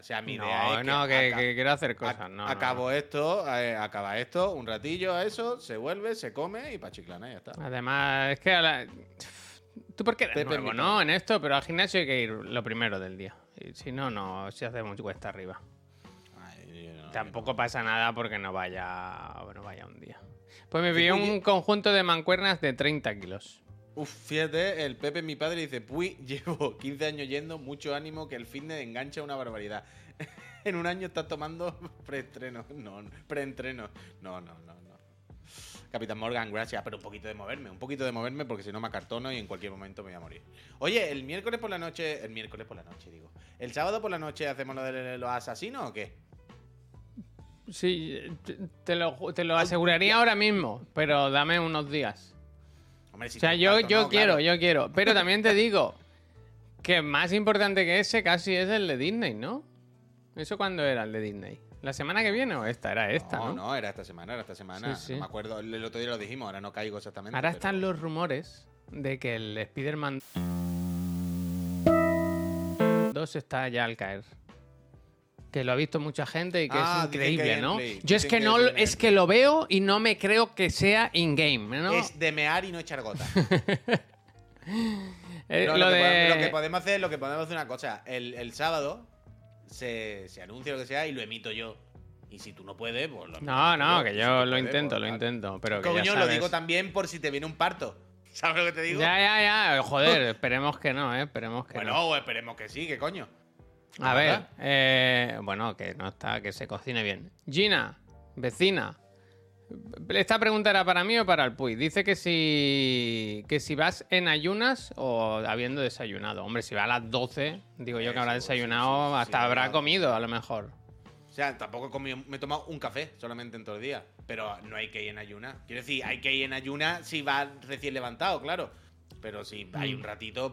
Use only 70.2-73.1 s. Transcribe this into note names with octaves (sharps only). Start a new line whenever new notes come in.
F2
E4 D#5 E5
E3 A3 C5